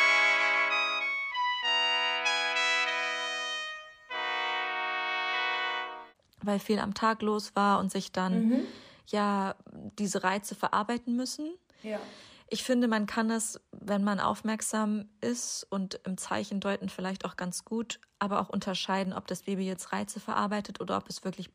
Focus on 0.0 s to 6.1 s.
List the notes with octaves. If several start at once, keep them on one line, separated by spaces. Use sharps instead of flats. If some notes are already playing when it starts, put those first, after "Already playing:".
Already playing: G#3 C#4 E4 C#6
C#6
D#6
C#6
B5
B3 E4 A#5
G#5
E5
D#5
A#3 D#4 F#4 B4
B4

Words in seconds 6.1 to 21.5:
weil viel am Tag los war und sich dann mhm. ja diese Reize verarbeiten müssen. Ja. Ich finde, man kann es, wenn man aufmerksam ist und im Zeichen deuten vielleicht auch ganz gut, aber auch unterscheiden, ob das Baby jetzt Reize verarbeitet oder ob es wirklich